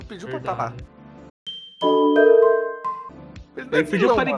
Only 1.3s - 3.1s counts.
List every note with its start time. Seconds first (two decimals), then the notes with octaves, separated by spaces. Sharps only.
1.47 G7
1.81 D4 F#4 A4 D#5 B5 G7
2.16 A4 A#4 D#5 E5 G6
2.42 C6
2.85 C6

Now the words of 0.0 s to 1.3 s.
Não pediu pra estar lá. verdade.